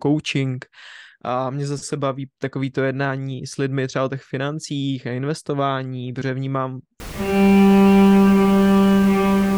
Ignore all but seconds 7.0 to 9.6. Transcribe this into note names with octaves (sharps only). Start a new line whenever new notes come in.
G3
G3
G3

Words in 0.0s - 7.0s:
coaching, a mě zase baví takový to jednání s lidmi třeba o těch financích a investování, protože vnímám